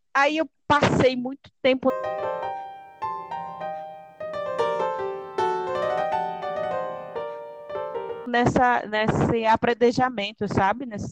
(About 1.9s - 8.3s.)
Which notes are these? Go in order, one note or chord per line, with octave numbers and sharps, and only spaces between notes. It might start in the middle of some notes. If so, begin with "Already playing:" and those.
Already playing: C5 D#5
D#5 G5
D5
A4 C5
G5 A#5
A5 C6
G5 A#5
D#5 G5
D#5
D5
C5
A#4 D5
A4 C5
G4
F#4 A4
C5
D5
D#5
F#5
D#5 G5
F#5 A5
D5 F#5
D#5
F#5
C5 D#5
A#4 D5
D5
A4 C5
G4 A#4
A#4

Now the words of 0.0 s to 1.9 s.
Aí eu passei muito tempo